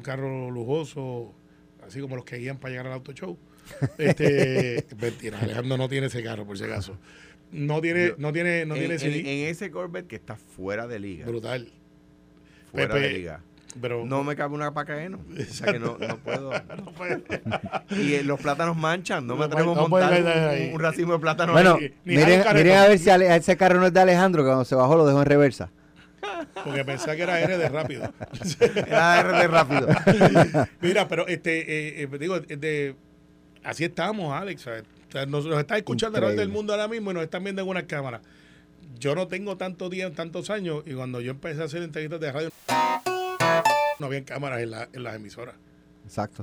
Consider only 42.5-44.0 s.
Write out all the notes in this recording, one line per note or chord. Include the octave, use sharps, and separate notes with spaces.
F#3 B3 C4 D#4
F#4
E3 F#3 A3 B4
D5 A5